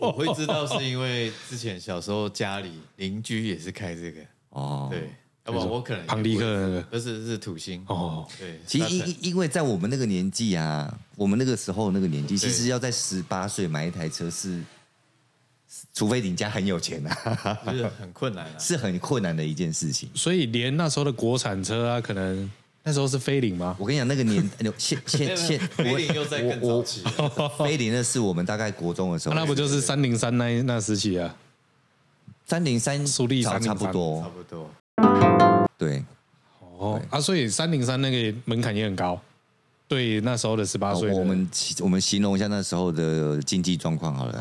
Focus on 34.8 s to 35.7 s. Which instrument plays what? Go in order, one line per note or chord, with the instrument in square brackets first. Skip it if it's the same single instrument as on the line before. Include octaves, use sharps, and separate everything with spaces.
[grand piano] A3
[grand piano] G2 G3 [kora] B3
[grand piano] A2 A3 [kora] F3
[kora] F4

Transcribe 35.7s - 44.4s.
对。哦啊，所以三零三那个门槛也很高，对那时候的十八岁我们我们形容一下那时候的经济状况好了。